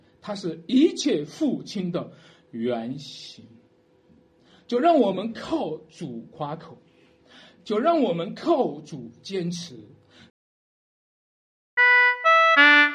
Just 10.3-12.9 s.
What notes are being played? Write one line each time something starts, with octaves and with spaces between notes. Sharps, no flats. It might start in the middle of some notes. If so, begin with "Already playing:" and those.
B4
E5
D4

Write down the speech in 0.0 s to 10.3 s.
他是一切父亲的原型。就让我们靠主夸口。就让我们靠主坚持，